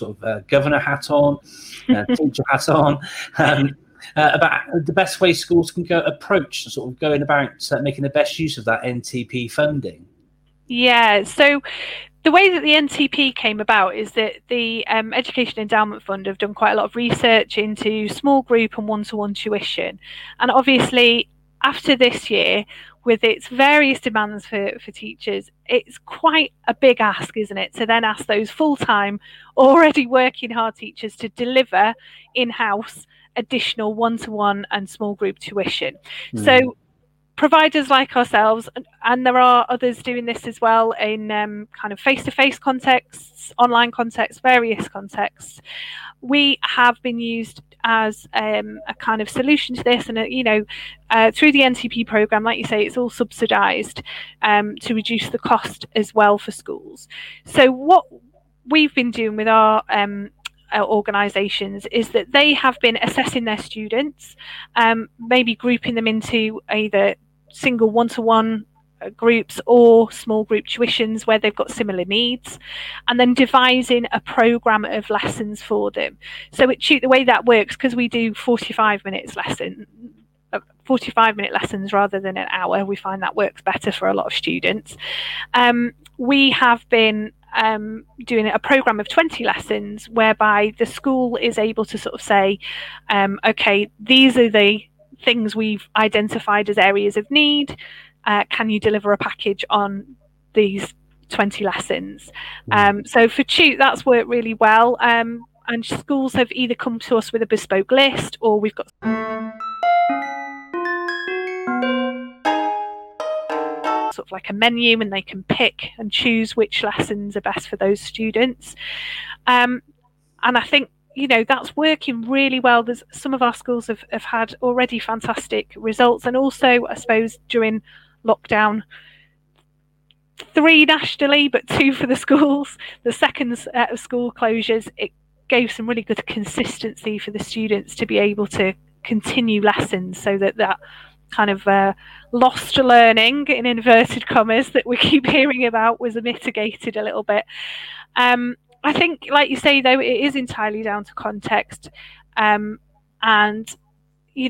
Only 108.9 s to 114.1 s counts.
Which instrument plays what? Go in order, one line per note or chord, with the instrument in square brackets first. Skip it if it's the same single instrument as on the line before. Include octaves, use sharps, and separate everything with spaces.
[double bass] A3
[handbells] E6
F5
C#4
B6
F4
A6
G#6
F#4
C#7
B3
C5
[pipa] D#4 G#4 G#5 A#5
D#5
D3 D#3
D#4 F#4 A4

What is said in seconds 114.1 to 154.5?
sort of like a menu and they can pick and choose which lessons are best for those students. Um, and I think you know that's working really well there's some of our schools have, have had already fantastic results and also i suppose during lockdown three nationally, but two for the schools. The second set of school closures, it gave some really good consistency for the students to be able to continue lessons so that that kind of uh, lost learning in inverted commas that we keep hearing about was mitigated a little bit. Um, I think, like you say, though, it is entirely down to context. Um, and you